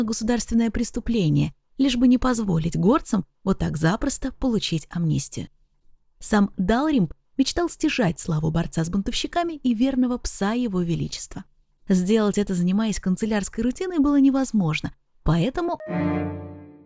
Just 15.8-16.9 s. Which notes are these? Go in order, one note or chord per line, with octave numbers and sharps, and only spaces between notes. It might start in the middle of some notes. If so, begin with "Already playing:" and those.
Already playing: D#5
F#2 D3 F3